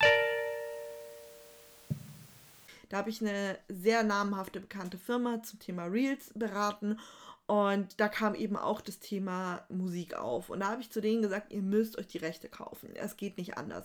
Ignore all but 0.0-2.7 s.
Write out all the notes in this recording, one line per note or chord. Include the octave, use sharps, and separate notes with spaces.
A#4 D5 A5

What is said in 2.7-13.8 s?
Da habe ich eine sehr namhafte, bekannte Firma zum Thema Reels beraten. Und da kam eben auch das Thema Musik auf. Und da habe ich zu denen gesagt, ihr müsst euch die Rechte kaufen. Es geht nicht anders.